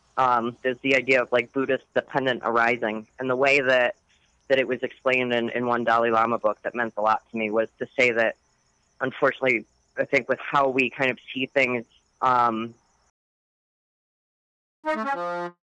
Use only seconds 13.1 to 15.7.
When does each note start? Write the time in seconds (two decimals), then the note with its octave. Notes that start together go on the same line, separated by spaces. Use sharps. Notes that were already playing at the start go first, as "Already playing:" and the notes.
14.86 D#4
14.95 A3
15.04 C#4
15.13 F3